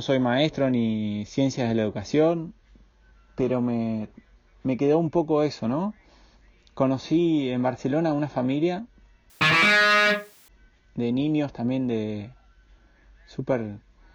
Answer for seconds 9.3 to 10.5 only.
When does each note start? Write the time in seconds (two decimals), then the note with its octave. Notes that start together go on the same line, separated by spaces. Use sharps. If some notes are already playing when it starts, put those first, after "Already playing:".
9.42 D#3
9.52 E3
9.62 G#3